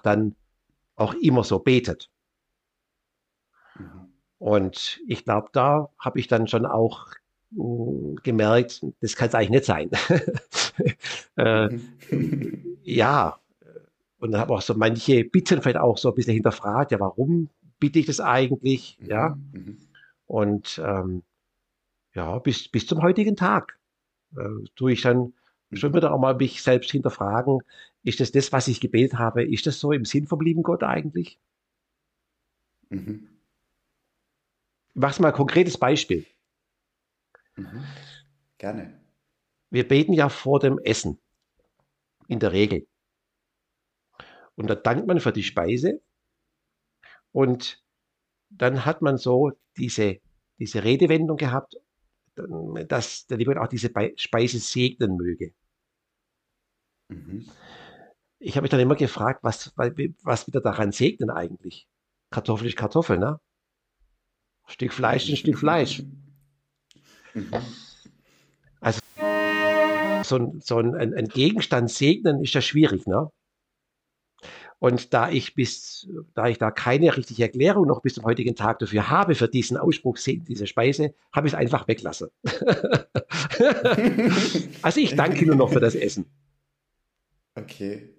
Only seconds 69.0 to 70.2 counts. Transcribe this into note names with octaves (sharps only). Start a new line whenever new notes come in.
G#3 D#4
G3